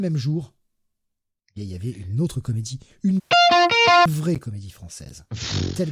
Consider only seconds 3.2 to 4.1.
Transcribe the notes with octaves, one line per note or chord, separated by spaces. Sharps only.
F5
F4
A#4
F4